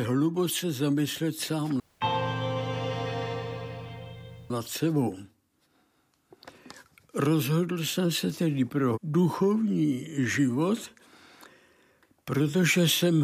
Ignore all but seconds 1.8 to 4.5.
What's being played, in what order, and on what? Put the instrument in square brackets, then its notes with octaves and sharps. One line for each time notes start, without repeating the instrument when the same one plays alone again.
[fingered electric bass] F1 A#2 E3 [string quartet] D3 A#3 C4 [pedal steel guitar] C5 [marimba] A5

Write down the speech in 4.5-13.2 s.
nad sebou. Rozhodl jsem se tedy pro duchovní život, protože jsem